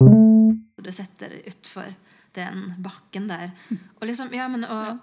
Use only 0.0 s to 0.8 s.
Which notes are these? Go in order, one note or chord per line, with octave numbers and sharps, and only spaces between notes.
C3
G#3
A3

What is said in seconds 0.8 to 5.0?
og du setter utfor den bakken der. Og liksom, ja, men å,